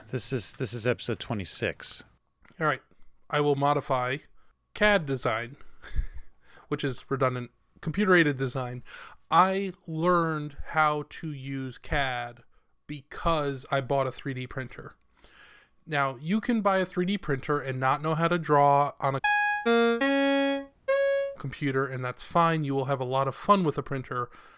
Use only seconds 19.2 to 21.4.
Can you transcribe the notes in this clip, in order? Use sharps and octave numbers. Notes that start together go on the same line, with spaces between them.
G#5
A#3
C#4
C#5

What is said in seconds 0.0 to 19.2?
this is this is episode 26. All right. I will modify CAD design, which is redundant, computer aided design. I learned how to use CAD because I bought a 3D printer. Now, you can buy a 3D printer and not know how to draw on a